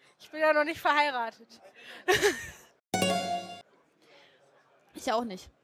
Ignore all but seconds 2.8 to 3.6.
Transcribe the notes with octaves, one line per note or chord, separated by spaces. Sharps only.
F#5
C#5
F5